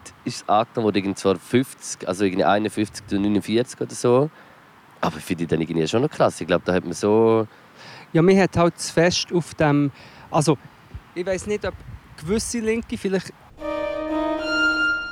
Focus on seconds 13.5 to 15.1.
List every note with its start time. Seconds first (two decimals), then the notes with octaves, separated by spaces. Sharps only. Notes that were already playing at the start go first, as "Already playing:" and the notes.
13.60 D#4 D5
14.09 D#4 E4
14.41 F6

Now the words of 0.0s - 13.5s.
ist es angenommen worden, irgendwie zwar 50, also irgendwie 51 zu 49 oder so. Aber finde ich dann irgendwie schon noch krass. Ich glaube, da hat man so... Ja, mir hat halt zu fest auf dem. Also, ich weiß nicht, ob gewisse Linke vielleicht